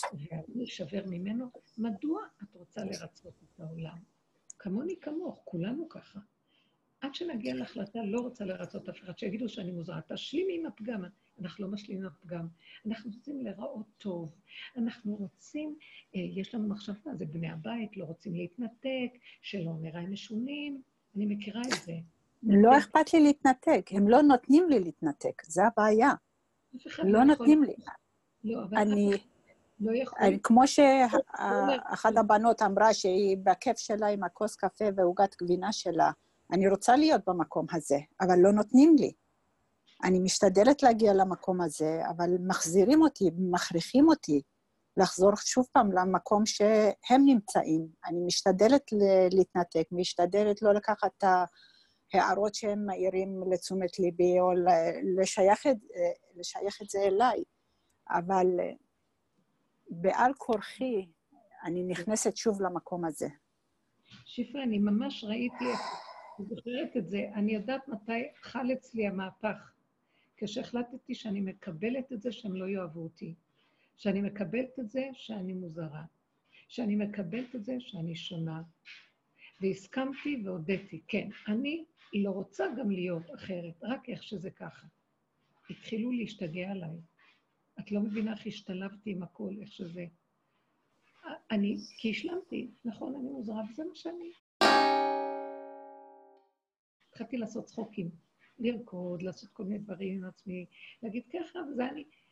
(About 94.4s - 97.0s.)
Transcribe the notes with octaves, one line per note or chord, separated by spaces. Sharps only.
C#4 D#4 G4